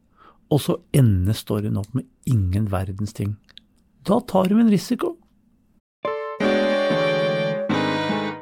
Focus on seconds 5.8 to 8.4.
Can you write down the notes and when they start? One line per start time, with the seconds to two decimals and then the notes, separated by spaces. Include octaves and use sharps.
6.05 A4 D5 C6
6.40 G#3 A3 B3 D4 F#4 C#5 D5 G5
6.90 D3 E3 A3
7.69 G#2 D#3 A3 C4 D4 D#4 G#4 B4
8.09 G#3 A3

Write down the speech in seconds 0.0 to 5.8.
Og så ender storyen opp med ingen verdens ting. Da tar de en risiko.